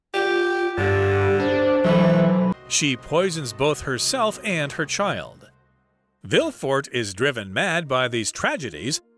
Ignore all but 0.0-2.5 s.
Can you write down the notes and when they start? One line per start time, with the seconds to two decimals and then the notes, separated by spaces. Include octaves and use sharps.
0.14 F4 G4
0.78 G2 D3 G4
1.40 D4 C5
1.84 E3 F#3 A3 B4